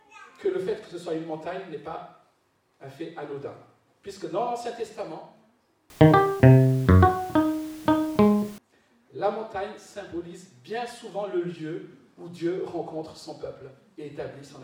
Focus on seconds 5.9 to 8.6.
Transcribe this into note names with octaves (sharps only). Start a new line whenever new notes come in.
D#3
G4
C3
F#2
F#4
D#4
D#4
G#3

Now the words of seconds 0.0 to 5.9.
que le fait que ce soit une montagne n'est pas un fait anodin, puisque dans l'Ancien Testament,